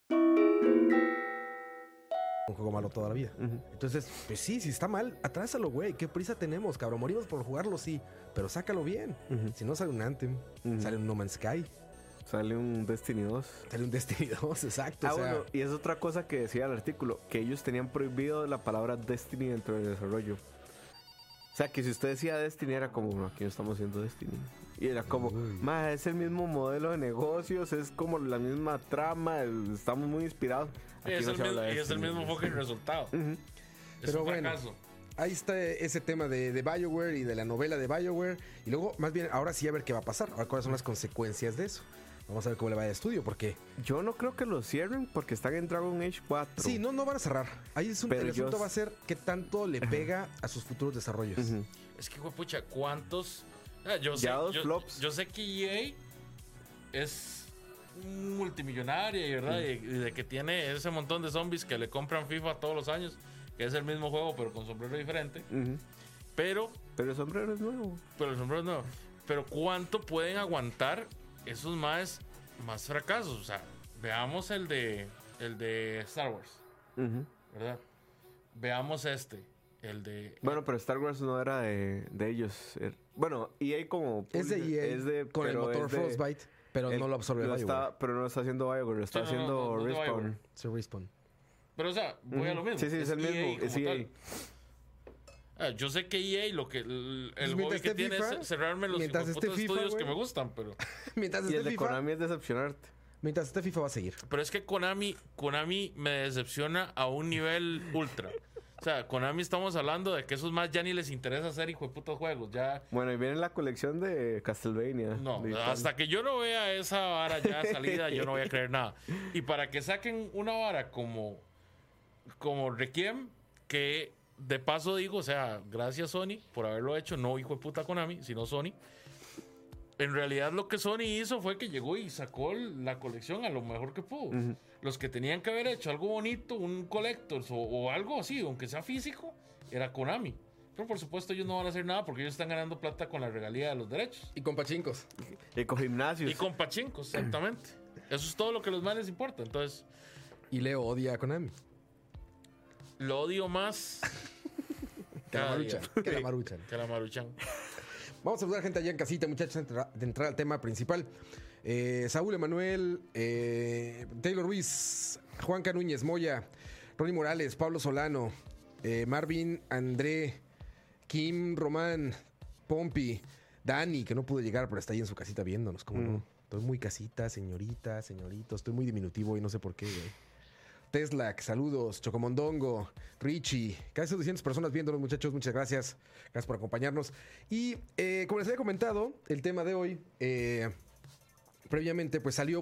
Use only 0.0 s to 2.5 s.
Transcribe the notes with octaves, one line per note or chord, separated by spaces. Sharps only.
C4 E4 D#5 E5 C#6
F4 G#4 E6 D7
A#3 B3 E4 F4 B4 C5
B4 G5 E6 A#6 B6
E5 F#5